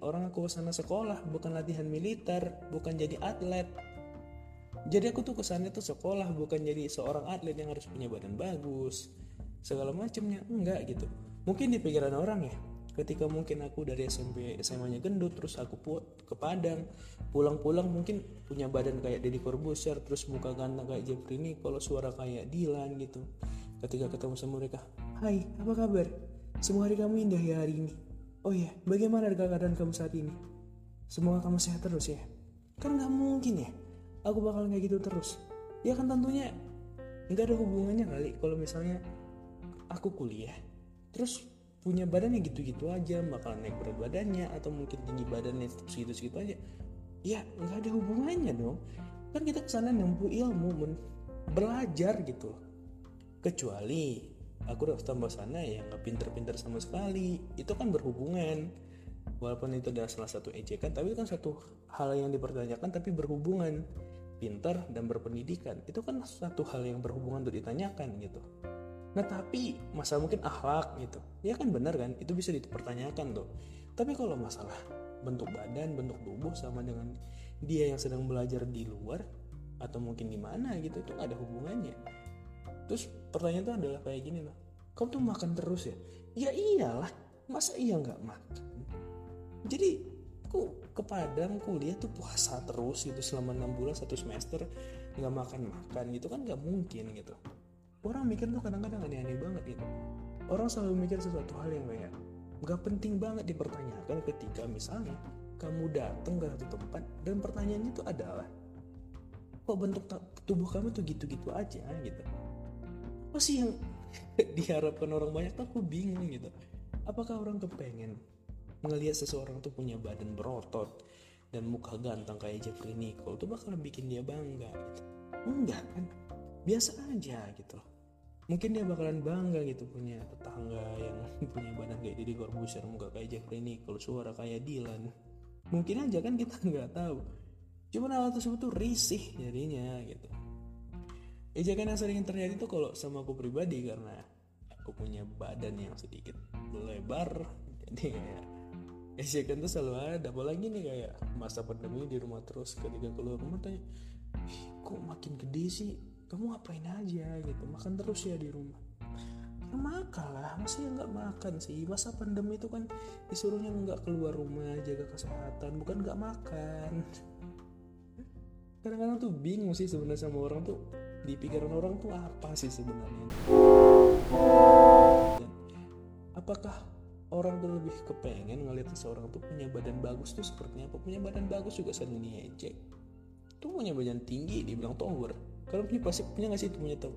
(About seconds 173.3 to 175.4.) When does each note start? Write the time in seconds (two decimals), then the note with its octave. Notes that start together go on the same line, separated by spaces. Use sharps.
173.48 C4 D#4 F4 F#4 G#4
174.32 B3 C4 E4 A5